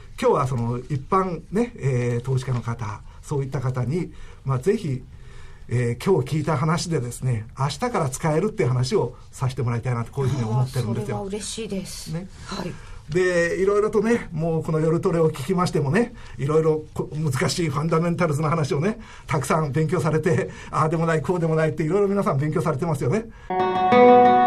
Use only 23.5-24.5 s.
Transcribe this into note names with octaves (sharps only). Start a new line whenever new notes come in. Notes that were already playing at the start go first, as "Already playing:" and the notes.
Already playing: F#3
F#4
F#4
B3
F#4
F#4